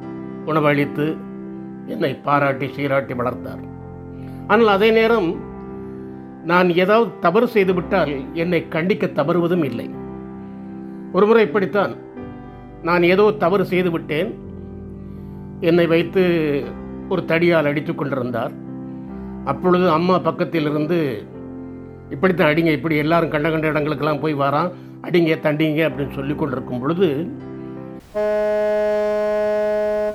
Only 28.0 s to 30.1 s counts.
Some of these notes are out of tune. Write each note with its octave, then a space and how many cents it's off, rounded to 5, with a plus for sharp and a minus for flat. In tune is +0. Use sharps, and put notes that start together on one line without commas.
G#3 +25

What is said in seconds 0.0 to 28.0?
உணவளித்து என்னை பாராட்டி சீராட்டி வளர்த்தார். ஆனால் அதே நேரம் நான் ஏதாவது தவறு செய்துவிட்டால் என்னை கண்டிக்க தவறுவதும் இல்லை. ஒருமுறை இப்படித்தான். நான் ஏதோ தவறு செய்துவிட்டேன். என்னை வைத்து ஒரு தடியால் அடித்து கொண்டிருந்தார். அப்பொழுது அம்மா பக்கத்தில் இருந்து இப்படித்தான் அடிங்க இப்படி எல்லாரும் கண்ட கண்ட இடங்களுக்கெல்லாம் போய் வரான் அடிங்க தண்டிங்க அப்படின்னு சொல்லி கொண்டிருக்கும் பொழுது